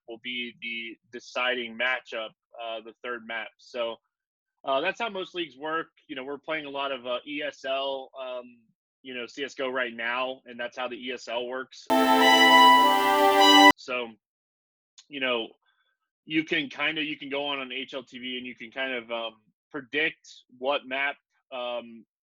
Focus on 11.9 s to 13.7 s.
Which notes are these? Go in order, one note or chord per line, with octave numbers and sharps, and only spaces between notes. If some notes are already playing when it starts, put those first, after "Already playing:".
Already playing: C4 E4 A4
B5
D4 G4
B5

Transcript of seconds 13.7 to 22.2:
So, you know, you can kind of you can go on on HLTV and you can kind of um, predict what map um,